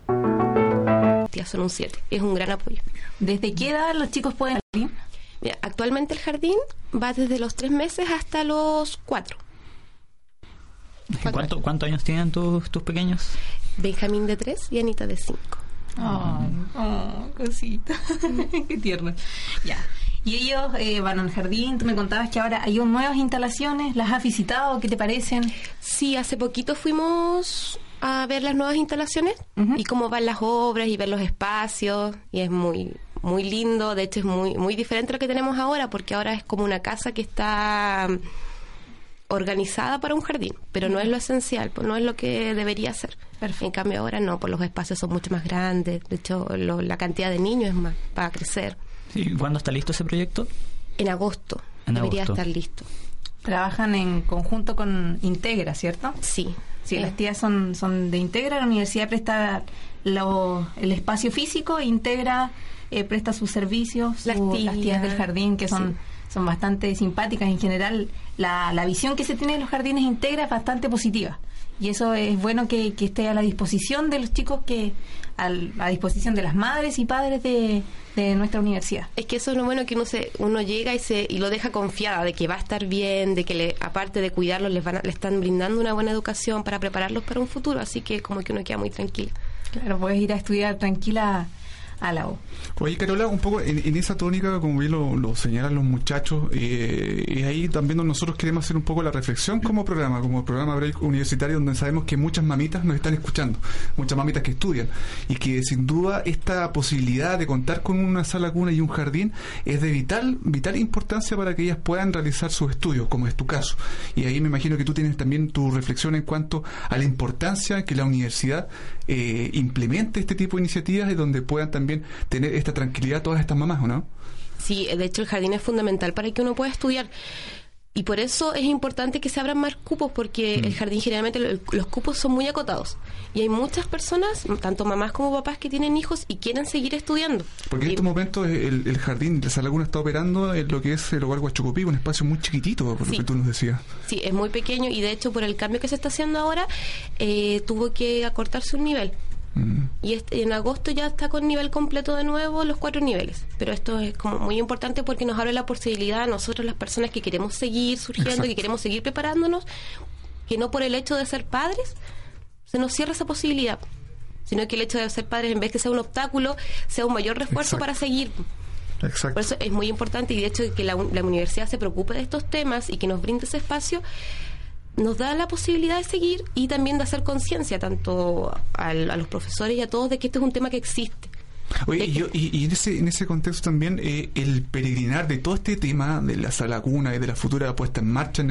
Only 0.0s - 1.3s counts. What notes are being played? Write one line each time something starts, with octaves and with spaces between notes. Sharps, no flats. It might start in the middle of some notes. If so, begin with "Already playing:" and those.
B2 F#4
A3 E4
B2 F#4
A2 A4
A2 B4
A2 E5
A3 E5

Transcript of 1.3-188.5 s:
tías son un 7, es un gran apoyo. ¿Desde qué edad los chicos pueden? Mira, actualmente el jardín va desde los tres meses hasta los cuatro. ¿Cuánto, ¿Cuántos años tienen tus, tus pequeños? Benjamín de tres y Anita de cinco. Ay, oh, cosita. Qué tierno. Ya. Y ellos eh, van al jardín. Tú me contabas que ahora hay nuevas instalaciones. ¿Las has visitado? ¿Qué te parecen? Sí, hace poquito fuimos a ver las nuevas instalaciones y cómo van las obras y ver los espacios y es muy muy lindo, de hecho es muy muy diferente a lo que tenemos ahora porque ahora es como una casa que está mm, organizada para un jardín, pero no es lo esencial, no es lo que debería ser. Perfecto. En cambio ahora no, pues los espacios son mucho más grandes, de hecho lo- la cantidad de niños es más va a crecer. Sí, ¿Cuándo está listo ese proyecto? En agosto En debería agosto. estar listo. Trabajan en conjunto con Integra, ¿cierto? Sí. Sí, Eh, las tías son, son de Integra, la universidad presta lo- el espacio físico, e Integra eh, presta sus servicios, su- Las las, tías. tías, del jardín que son, sí. son bastante simpáticas en general. La, la visión que se tiene de los jardines Integra es bastante positiva y eso es bueno que, que esté a la disposición de los chicos, que al- a disposición de las madres y padres de, de nuestra universidad. Es que eso es lo bueno que uno se uno llega y se y lo deja confiada de que va a estar bien, de que le, aparte de cuidarlos les van a- le están brindando una buena educación para prepararlos para un futuro, así que como que uno queda muy tranquilo. Claro, puedes ir a estudiar tranquila a la U. Oye, Carola, un poco en, esa tónica, como bien lo, lo señalan los muchachos, eh, y ahí también nosotros queremos hacer un poco la reflexión como programa, como programa break universitario, donde sabemos que muchas mamitas nos están escuchando, muchas mamitas que estudian, y que sin duda esta posibilidad de contar con una sala cuna y un jardín es de vital, vital importancia para que ellas puedan realizar sus estudios, como es tu caso. Y ahí me imagino que tú tienes también tu reflexión en cuanto a la importancia que la universidad eh, implemente este tipo de iniciativas y donde puedan también tener esta tranquilidad todas estas mamás, ¿o no? Sí, de hecho el jardín es fundamental para que uno pueda estudiar. Y por eso es importante que se abran más cupos, porque el jardín generalmente lo- los cupos son muy acotados. Y hay muchas personas, tanto mamás como papás, que tienen hijos y quieren seguir estudiando. Porque en estos momentos el, el jardín de Sala Laguna está operando en lo que es el hogar Huachocopí, un espacio muy chiquitito, por lo que tú nos decías. Sí, es muy pequeño y de hecho por el cambio que se está haciendo ahora eh, tuvo que acortarse un nivel. Mm. Y este, en agosto ya está con nivel completo de nuevo los cuatro niveles. Pero esto es como muy importante porque nos abre la posibilidad a nosotros, las personas que queremos seguir surgiendo, Exacto. que queremos seguir preparándonos, que no por el hecho de ser padres se nos cierra esa posibilidad, sino que el hecho de ser padres, en vez que sea un obstáculo, sea un mayor refuerzo Exacto. para seguir. Exacto. Por eso es muy importante y de hecho que la, la universidad se preocupe de estos temas y que nos brinde ese espacio nos da la posibilidad de seguir y también de hacer conciencia tanto al- a los profesores y a todos de que este es un tema que existe. Oye, y, yo- y- y en ese en ese contexto también eh, el peregrinar de todo este tema de la sala cuna y de la futura puesta en marcha en